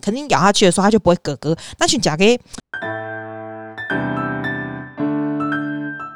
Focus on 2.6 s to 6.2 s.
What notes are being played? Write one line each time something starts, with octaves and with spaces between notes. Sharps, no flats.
G6
A2 A3 E4 A6
A6
E2 C3 G3 D4 G6
E6
A6
D3 A3 D4
E6
G6
E6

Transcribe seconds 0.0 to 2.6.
可是你咬下去的时候，它就不会咯咯。那去加给，